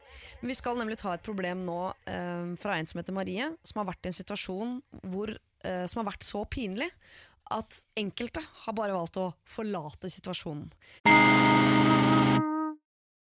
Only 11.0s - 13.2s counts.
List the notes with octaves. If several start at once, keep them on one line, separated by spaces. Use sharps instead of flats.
C3 G#3 D#4 A#5 C7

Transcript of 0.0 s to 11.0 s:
Vi skal nemlig ta et problem nå eh, fra en som heter Marie, som har vært i en situasjon hvor, eh, som har vært så pinlig at enkelte har bare valgt å forlate situasjonen.